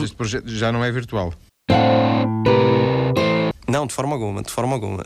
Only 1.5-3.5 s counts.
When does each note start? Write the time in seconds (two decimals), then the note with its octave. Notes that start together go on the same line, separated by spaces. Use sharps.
1.70 A2 C4 D4 C5 F5 F#5
2.46 C3 G4 A#4 B4
3.17 E3 A3 C5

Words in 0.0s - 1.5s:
este projeto já não é virtual.